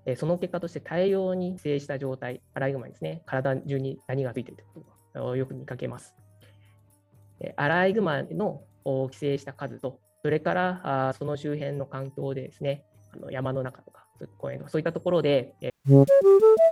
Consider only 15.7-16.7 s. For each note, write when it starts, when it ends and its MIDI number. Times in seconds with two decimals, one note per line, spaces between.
15.86 16.03 49
16.08 16.22 73
16.23 16.40 67
16.41 16.56 69
16.58 16.67 76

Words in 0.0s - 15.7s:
その結果として大量に寄生した状態、アライグマにですね、体中にダニがついているということをよく見かけます。アライグマの寄生した数と、それからその周辺の環境でですね、あの山の中とか、公園とか、そういったところで、